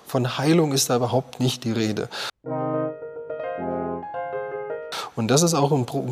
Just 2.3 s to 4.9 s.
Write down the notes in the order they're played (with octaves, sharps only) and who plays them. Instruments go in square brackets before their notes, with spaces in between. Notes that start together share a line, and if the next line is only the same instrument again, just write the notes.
[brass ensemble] C3 D#3 C4 D#4 [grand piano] A#4
[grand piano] G#4 C5
A#4 D#5
A#4
A#4
A#4 D#5
D#5
C5 F5
[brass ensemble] F2 C3 G#3
[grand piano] G#5
C5 F5
G#4 C5
G#4 C5
A#4 D#5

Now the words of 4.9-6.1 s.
Und das ist auch ein,